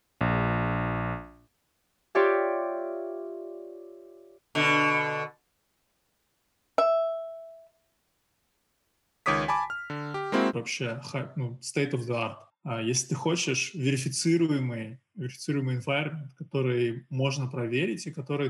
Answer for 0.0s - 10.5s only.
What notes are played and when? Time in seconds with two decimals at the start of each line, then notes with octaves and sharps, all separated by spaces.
0.21 A#1
2.15 F4 G4 C#5 D5 E5
4.55 B2 D3
6.78 E5
9.26 C#2 D#3 C#5 D6 D#6 B6
9.48 G#5 A5 B5 D6
9.70 F6
9.90 D3
10.14 G4
10.32 G#3 A#3 C4 E4 F#4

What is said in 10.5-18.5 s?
вообще ну, state of the art. А если ты хочешь верифицируемый, верифицируемый environment, который можно проверить и который